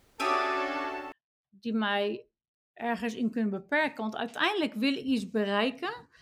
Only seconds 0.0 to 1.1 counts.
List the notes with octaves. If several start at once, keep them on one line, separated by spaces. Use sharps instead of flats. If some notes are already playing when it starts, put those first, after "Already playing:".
C#4 D4 F#4 G4 A4 E5 A5 D#6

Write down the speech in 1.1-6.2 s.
die mij ergens in kunnen beperken. Want uiteindelijk wil ik iets bereiken.